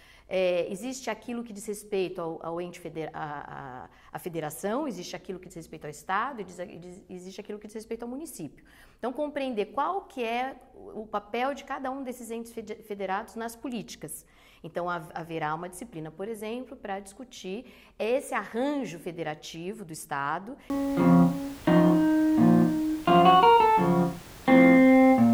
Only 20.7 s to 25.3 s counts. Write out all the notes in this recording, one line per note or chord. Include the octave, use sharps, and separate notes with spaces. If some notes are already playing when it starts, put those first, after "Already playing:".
Already playing: C#4
F2 C#3 F3
F#2 F3 D#4
A#2 F3
F#2 F3 F4
F#4
A#4
A4
F#2 C#3 F3
A2 F3 C4
A#2